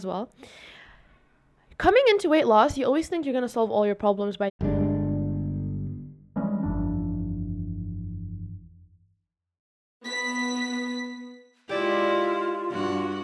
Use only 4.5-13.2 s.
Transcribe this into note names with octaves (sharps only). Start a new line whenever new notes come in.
G1 G3 G#3 D4
E3 G3 G#3 C#4
G1 F2 E3 D4
B3 B6
G#3 E4 F4 G4 D5
G2 F#4